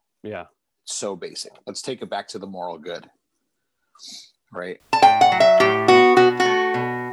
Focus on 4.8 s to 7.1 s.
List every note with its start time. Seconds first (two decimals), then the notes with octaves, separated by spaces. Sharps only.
4.93 A5
5.02 A2 G5
5.21 F#5
5.32 F#3
5.40 E5
5.60 A2 G4
5.88 B3 F#4
6.16 B2 F#4
6.40 F#4
6.45 A3
6.74 B2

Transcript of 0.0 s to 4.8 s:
Yeah. So basic. Let's take it back to the moral good. Right.